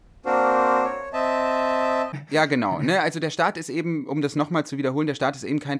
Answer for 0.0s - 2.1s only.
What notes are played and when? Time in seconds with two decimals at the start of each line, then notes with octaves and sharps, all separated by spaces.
0.26 A#3 C4 D4 F#4 A#4 C5
0.85 C#5
1.13 C4 D#5 E5 A5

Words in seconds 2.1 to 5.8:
ja, genau. Ne? Also der Staat ist eben, um das nochmal zu wiederholen, der Staat ist eben kein